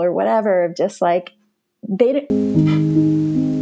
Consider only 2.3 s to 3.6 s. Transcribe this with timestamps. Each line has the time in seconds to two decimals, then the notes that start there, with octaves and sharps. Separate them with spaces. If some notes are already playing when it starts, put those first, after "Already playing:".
Already playing: G#3 C4
2.54 D#3
2.95 D#4
3.35 C4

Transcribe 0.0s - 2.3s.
or whatever, Of just like they